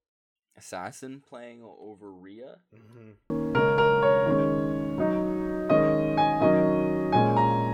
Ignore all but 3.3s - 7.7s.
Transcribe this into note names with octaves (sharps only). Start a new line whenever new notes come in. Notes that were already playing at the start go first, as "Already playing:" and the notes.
Already playing: D#3 A#3 C#4
C#3 G#3 C#4 A#4
A#4
C#5
D#3 G#3 C#4
F#3 D#4
D#3 G#3 C#4 D#5
G#5
D#3 F#3 C#4 D#5
A#2 G#3 C#4 G#5
A#5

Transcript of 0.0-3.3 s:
Assassin playing over Rhea. Mm-hmm.